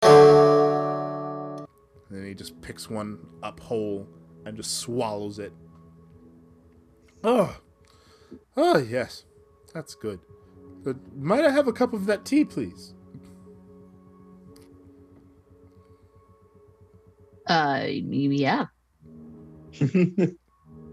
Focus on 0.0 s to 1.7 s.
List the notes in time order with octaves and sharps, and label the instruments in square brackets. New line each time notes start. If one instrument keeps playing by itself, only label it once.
[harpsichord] D3 F#3 A3